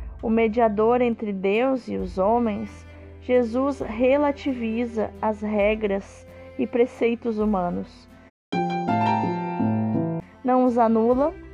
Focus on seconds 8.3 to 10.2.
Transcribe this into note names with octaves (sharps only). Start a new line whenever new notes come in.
F3 G5
G5
A2 F5 A5
A5
G5 A#5
F3
A2
E3